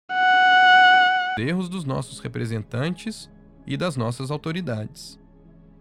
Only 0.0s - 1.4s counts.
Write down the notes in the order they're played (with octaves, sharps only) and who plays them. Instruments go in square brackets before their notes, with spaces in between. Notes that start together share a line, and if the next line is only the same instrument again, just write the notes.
[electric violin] F#5